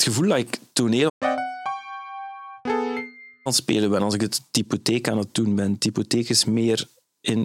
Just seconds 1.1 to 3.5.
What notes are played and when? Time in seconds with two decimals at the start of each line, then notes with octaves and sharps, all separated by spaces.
1.22 C4 D5 D#5 F#5 G5
1.38 F#5
1.66 G5 C#6
2.65 B3 G#4 A4
2.97 C7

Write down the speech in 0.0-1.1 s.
gevoel dat ik toneel aan